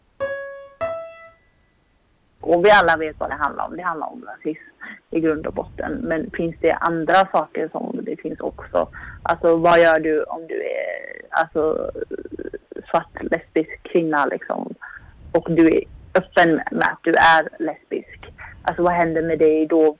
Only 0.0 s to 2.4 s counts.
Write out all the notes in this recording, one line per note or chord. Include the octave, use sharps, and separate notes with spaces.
C#5
E5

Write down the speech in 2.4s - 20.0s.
Och vi alla vet vad det handlar om. Det handlar om rasism i grund och botten. Men finns det andra saker som det finns också? Alltså vad gör du om du är alltså, svart lesbisk kvinna liksom? Och du är öppen med att du är lesbisk. Alltså vad händer med dig då?